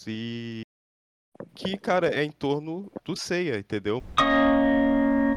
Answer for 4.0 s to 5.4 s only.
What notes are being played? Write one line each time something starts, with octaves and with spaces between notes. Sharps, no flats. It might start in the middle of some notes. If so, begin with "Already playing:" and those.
A#3 C#4 D#5 C#6 D#6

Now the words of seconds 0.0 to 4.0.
e que, cara, é em torno do Seiya, entendeu,